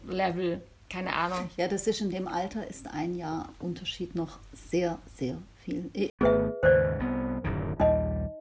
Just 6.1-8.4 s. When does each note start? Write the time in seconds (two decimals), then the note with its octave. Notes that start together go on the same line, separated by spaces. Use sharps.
6.21 G#1 A3 B3 G#4 B4 E5
6.63 D#2 G#2 C#3 C5 D5
7.00 C2 B3
7.44 D1 F#2 D#3
7.80 A#1 D#2 G3 D#4 D#5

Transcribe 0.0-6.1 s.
Level, keine Ahnung. Ja, das ist in dem Alter ist ein Jahr Unterschied noch sehr, sehr viel.